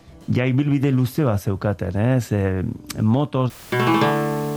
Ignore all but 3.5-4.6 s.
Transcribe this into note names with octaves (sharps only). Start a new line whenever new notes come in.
B2
A3
E3
A3
D3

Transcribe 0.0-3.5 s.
ja ibilbide luze bat zeukaten, ez? E, motos